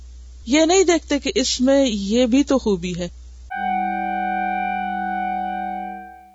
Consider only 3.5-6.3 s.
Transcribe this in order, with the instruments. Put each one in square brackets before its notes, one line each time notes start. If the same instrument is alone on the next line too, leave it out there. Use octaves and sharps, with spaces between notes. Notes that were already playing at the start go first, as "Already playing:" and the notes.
[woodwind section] C2 F#5 G5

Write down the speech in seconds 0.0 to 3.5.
یہ نہیں دیکھتے کہ اس میں یہ بھی تو خوبی ہے